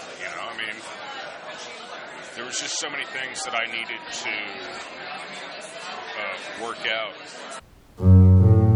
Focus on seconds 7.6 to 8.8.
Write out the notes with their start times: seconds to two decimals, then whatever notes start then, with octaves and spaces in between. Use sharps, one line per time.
7.99 F#2
8.38 A2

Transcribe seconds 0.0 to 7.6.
You know, I mean, there was just so many things that I needed to uh, work out